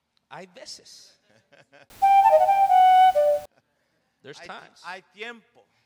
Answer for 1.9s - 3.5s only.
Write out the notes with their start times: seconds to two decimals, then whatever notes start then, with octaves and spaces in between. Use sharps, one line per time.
2.02 G5
2.24 A5
2.31 D#5
2.39 F#5
2.47 G5
2.69 F#5
3.15 D5